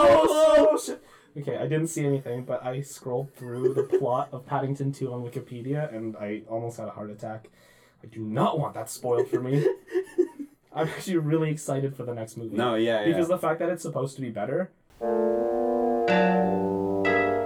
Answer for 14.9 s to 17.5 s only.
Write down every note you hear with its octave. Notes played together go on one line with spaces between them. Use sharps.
A#2 A3
B3
F#3 D5 A5
G2
A#3 G#4 E5